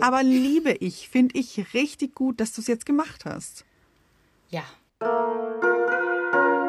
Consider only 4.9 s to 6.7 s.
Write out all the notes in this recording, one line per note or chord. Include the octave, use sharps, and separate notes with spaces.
A3 A#3
F4 A#4
A#4 B4
C#4 F4 A#4 A#5